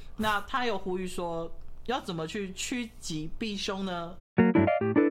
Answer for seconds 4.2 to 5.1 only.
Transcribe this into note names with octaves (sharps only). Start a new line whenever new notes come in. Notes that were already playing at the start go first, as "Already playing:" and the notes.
F#3 A#3
G2 F#3 A3 D4 E4
D5 D#5 F5
A2 G4
D4 E4 A4 B4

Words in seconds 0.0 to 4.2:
那他有呼吁说，要怎么去趋吉避凶呢？